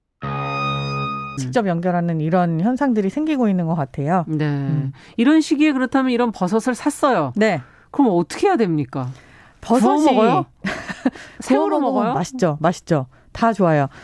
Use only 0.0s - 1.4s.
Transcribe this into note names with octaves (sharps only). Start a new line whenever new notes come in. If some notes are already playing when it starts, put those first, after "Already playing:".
C#2 D#6